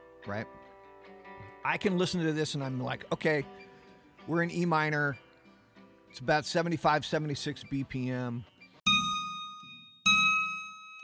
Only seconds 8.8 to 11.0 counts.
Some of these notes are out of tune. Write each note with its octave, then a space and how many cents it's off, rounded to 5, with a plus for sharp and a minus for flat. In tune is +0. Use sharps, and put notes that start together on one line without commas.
D#6 -5
D#6 +45